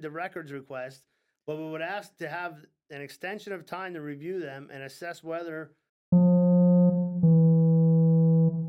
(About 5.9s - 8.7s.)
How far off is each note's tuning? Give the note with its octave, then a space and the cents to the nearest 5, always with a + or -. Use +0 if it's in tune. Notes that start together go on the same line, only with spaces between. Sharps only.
F3 +30
E3 -15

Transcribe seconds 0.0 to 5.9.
the records request, but we would ask to have an extension of time to review them and assess whether